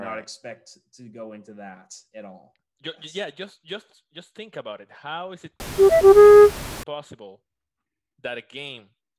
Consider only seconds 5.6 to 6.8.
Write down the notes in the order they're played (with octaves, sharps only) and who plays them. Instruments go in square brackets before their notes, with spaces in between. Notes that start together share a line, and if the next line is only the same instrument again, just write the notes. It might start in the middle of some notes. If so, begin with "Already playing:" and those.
[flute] G4
E5
G4
G#4